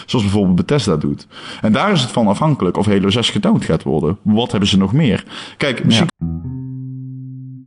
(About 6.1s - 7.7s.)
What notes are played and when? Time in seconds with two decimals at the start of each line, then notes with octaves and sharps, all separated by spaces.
6.21 E2
6.44 C3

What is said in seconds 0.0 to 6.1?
Zoals bijvoorbeeld Bethesda doet. En daar is het van afhankelijk of Halo 6 getoond gaat worden. Wat hebben ze nog meer? Kijk, misschien Ja.